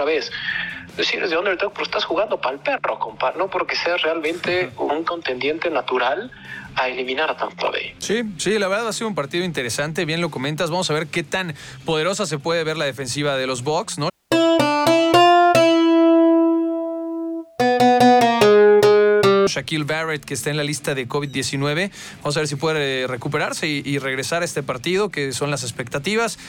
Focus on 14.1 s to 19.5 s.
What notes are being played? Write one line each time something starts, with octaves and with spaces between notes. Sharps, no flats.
E4
D4
E4
F4
E4
B3
B3
B3
A#3
G#3
G#3
G3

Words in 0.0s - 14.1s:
vez. Si eres de underdog, pero estás jugando para el perro, compa, no porque seas realmente un contendiente natural a eliminar a Tampa Bay. Sí, sí, la verdad ha sido un partido interesante, bien lo comentas. Vamos a ver qué tan poderosa se puede ver la defensiva de los Bucks, ¿no?